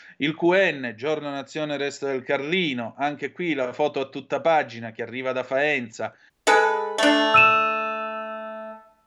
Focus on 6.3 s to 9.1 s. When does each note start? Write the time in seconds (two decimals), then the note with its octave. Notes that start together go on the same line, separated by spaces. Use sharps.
6.47 G#3 A4 B4
6.98 A3 D4
7.34 E6 D#7 E7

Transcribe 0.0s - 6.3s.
Il QN, Giorno Nazione Resto del Carlino, anche qui la foto a tutta pagina che arriva da Faenza,